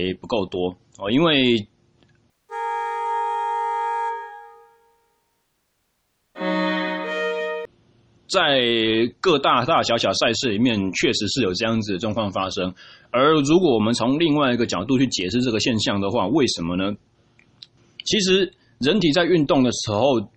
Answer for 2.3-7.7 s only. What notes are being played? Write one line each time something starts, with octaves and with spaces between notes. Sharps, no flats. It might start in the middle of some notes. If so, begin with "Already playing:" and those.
G#4 A#4
F#3 D#4
A#4 D#5